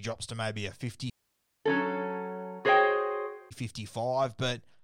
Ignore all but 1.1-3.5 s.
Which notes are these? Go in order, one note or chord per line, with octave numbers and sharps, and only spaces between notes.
F#3 C#4 A4
F#4 G#4 C5 C#5 D#5 G5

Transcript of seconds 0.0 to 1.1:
drops to maybe a 50,